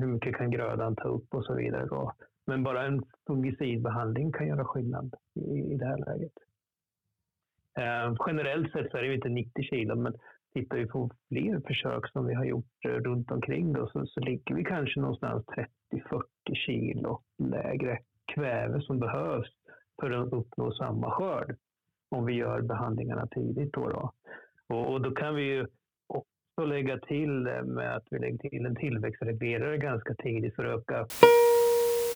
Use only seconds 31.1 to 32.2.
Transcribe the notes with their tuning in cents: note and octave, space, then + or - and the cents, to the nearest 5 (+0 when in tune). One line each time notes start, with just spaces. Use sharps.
A#4 +25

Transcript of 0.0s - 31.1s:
Hur mycket kan grödan ta upp och så vidare. Då. Men bara en fungicidbehandling kan göra skillnad i, i det här läget. Eh, generellt sett så är det inte 90 kilo, men tittar vi på fler försök som vi har gjort eh, runt omkring då, så, så ligger vi kanske någonstans 30-40 kilo lägre kväve som behövs för att uppnå samma skörd om vi gör behandlingarna tidigt. Då, då. Och, och, då kan vi ju också lägga till med att vi lägger till en tillväxtreglerare ganska tidigt för att öka